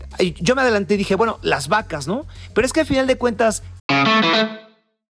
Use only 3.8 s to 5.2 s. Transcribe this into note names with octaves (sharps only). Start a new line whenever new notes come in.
C#3
A3
E3
A3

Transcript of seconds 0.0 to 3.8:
yo me adelanté y dije, bueno, las vacas, ¿no? Pero es que al final de cuentas,